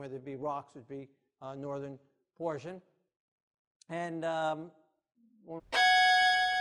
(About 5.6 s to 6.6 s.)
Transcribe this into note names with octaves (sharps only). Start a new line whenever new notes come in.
F#5 G#6